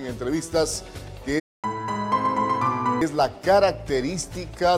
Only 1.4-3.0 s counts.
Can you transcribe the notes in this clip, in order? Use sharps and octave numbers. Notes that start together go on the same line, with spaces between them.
A2 B5
G#3 B5
C4 C6
C6
A2 B5
C6
B2 D6
B3 B5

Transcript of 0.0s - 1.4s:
entrevistas que